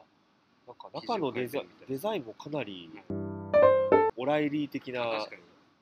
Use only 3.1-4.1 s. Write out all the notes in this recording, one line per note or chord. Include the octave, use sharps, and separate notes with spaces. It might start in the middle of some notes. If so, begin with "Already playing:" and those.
Already playing: G2 E3 G3
D5
C5
A4